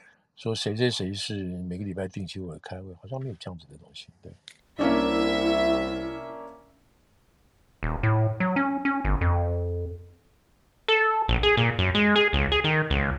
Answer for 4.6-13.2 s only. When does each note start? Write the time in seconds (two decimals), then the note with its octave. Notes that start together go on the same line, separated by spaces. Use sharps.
4.79 C2 A#3 C#4 D4 E4 E5
7.83 D#1
8.03 A2
8.40 F#3
8.56 C#4
8.85 C#4
9.05 G1
9.21 F2
10.88 A4
11.28 A#1
11.43 G#4
11.57 A#2
11.78 F#2
11.95 G#3
12.16 G#4
12.33 C#2
12.52 G#4
12.64 D#3
12.90 C#2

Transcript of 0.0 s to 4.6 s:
说谁谁谁是每个礼拜定期会开会，好像没有这样子的东西，对。